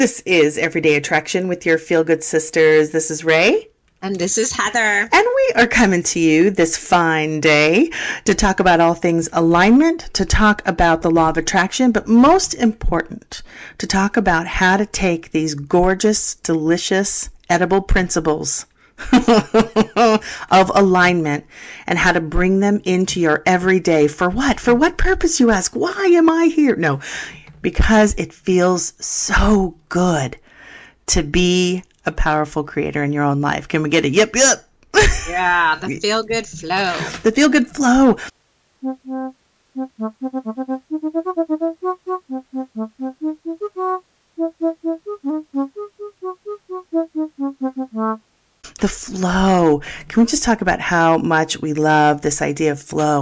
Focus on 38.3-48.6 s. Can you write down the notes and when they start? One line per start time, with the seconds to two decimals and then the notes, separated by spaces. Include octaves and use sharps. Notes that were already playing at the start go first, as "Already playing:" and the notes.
38.82 C4
39.05 C4
39.75 C4
39.99 A3
40.21 C4
40.33 C4
40.45 A3
40.56 C4
40.68 C4
40.90 D#4
41.02 D#4
41.14 E4
41.25 F#4
41.36 E4
41.49 D#4
41.60 E4
41.82 F#4
42.07 F#4
42.29 C4
42.53 C4
42.75 A3
42.99 C4
43.21 D#4
43.45 E4
43.61 G#4
43.76 F#4
44.38 E4
44.61 E4
44.84 E4
45.06 G#4
45.24 C#4
45.30 D#4
45.54 C#4
45.76 G#4
45.99 G#4
46.22 F#4
46.46 G#4
46.69 F#4
46.92 E4
47.15 D#4
47.38 C#4
47.61 C4
47.76 C4
47.93 A3